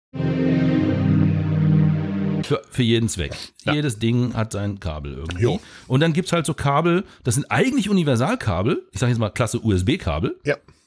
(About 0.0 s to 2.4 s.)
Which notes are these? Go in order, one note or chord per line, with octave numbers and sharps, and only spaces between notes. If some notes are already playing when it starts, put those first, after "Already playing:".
F2 C3 D#3 C4
D#4
G2 D#3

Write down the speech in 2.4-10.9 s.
für, für jeden Zweck. Ja. Jedes Ding hat sein Kabel irgendwie. Jo. Und dann gibt's halt so Kabel, das sind eigentlich Universalkabel. Ich sage jetzt mal Klasse USB-Kabel, Ja.